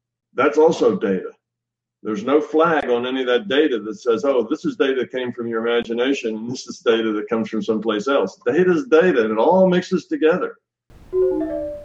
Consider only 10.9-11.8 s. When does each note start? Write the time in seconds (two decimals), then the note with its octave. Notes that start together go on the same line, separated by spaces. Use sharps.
11.13 F#4
11.22 C5
11.31 D#4
11.40 E5
11.50 D5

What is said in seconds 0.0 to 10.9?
That's also data. There's no flag on any of that data that says, oh, this is data that came from your imagination, and this is data that comes from someplace else. Data is data, and it all mixes together.